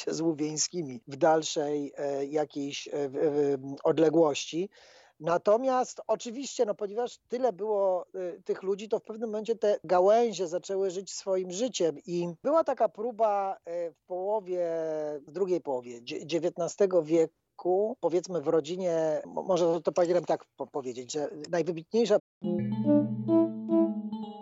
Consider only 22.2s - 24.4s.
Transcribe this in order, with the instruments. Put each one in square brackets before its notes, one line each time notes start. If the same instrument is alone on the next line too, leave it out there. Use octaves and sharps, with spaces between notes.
[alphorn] F3 [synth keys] G#3
[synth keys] B2
A3
[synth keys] G#3 [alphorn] D4
[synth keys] A3 [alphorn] E4
[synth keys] G#3 [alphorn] E4
[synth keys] A3
G#3